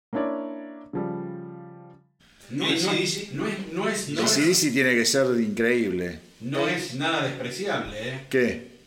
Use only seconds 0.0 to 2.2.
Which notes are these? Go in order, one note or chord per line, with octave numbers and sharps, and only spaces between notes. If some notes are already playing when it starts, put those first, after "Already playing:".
A#3 C#4 D4 E4 C#5 D5
C#3 F3 G3